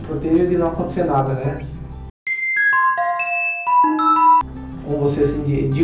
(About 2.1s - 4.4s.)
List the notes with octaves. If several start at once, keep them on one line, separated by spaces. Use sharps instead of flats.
C7
G#6
C6
F5
E7
B5
D#4
E6
B5